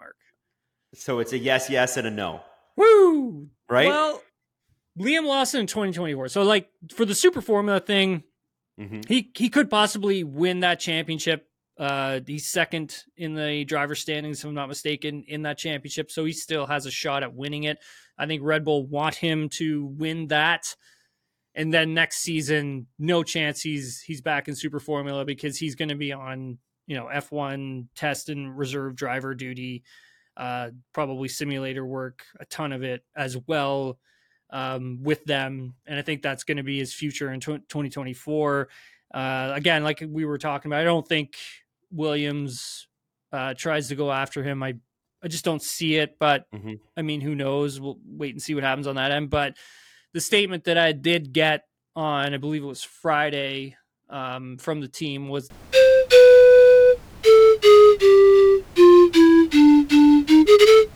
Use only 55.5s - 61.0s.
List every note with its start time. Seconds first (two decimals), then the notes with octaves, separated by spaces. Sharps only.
55.74 C5
56.11 B4
57.25 A4
57.63 G#4
58.01 G4
58.77 F4
59.14 E4
59.52 D4
59.90 D4
60.28 D#4
60.47 G#4
60.59 G#4
60.66 A4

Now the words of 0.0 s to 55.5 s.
mark So it's a yes, yes, and a no. Woo! Right? Well, Liam Lawson in 2024. So like for the Super Formula thing, mm-hmm. he he could possibly win that championship uh, he's second in the driver standings, if I'm not mistaken, in that championship. So he still has a shot at winning it. I think Red Bull want him to win that. And then next season, no chance he's he's back in Super Formula because he's going to be on you know F1 test and reserve driver duty, uh, probably simulator work, a ton of it as well um, with them. And I think that's going to be his future in 2024. Uh, again, like we were talking about, I don't think Williams uh, tries to go after him. I I just don't see it, but mm-hmm. I mean, who knows? We'll wait and see what happens on that end. But the statement that I did get on, I believe it was Friday, um, from the team was